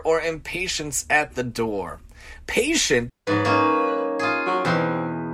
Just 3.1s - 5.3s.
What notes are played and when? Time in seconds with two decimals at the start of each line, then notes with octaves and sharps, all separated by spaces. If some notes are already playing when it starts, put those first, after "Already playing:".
3.27 G#2 F#3 B4
3.45 A#3 C#4 D#4
4.19 F4 G#4
4.46 F#3
4.65 E2 B2 C4 C6